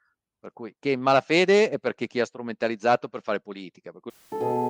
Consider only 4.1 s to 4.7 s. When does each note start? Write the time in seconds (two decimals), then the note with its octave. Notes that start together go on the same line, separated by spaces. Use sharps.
4.32 A4
4.41 B2 G#4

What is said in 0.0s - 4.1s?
Per cui che in malafede è perché chi ha strumentalizzato per fare politica, per cui